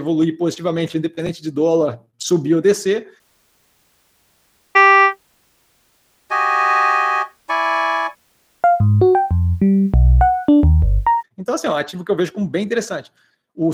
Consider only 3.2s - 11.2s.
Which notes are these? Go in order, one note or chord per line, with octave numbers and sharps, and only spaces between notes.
G4
F#4 G4 D#5 G#5
E4 D5 G#5 C#6
F5
G#2
F#4
G5
F2
G3
B1
F#5
D4
D#2
G1
A#5